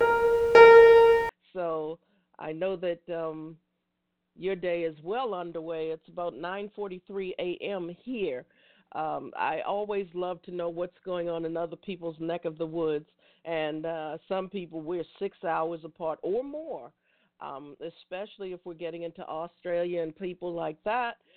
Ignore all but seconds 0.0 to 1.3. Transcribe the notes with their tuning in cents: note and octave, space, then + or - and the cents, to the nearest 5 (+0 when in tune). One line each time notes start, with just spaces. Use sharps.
A#4 -5
A#4 -25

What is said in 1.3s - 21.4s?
So I know that um, your day is well underway. It's about 9:43 a.m. here. Um, I always love to know what's going on in other people's neck of the woods, and uh, some people we're six hours apart or more. Um, especially if we're getting into Australia and people like that.